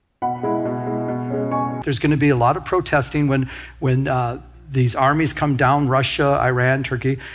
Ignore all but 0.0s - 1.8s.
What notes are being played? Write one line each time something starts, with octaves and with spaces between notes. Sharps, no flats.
B2 F#5 B5
G#3 E4
B2
G#3 E4
B2
G#3 C#4
B2 G#5 C#6